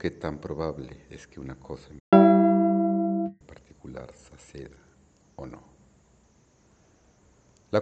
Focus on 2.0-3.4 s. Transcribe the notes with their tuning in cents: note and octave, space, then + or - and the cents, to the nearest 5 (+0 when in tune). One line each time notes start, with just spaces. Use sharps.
G3 -20 E4 +5 F5 -45